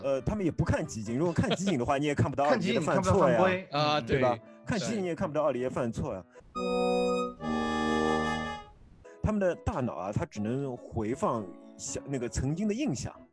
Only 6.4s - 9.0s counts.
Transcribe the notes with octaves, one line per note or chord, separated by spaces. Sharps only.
F#3 B3 D#6
D#2 G#4 D5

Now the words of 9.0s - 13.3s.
他们的大脑啊，它只能回放想那个曾经的印象，